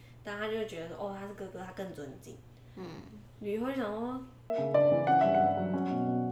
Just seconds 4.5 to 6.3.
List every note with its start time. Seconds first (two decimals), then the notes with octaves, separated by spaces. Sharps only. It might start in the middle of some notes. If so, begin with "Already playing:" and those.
Already playing: A#3 E5
4.58 C#3
4.74 D4 D5
4.92 E3
5.07 C#4 F#5
5.21 G2 E5
5.35 F#5
5.40 G2
5.57 F#3
5.74 C#4
5.91 B2
6.07 B2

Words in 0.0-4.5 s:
但他就觉得，哦，他是哥哥，他更尊敬。嗯，你会想说，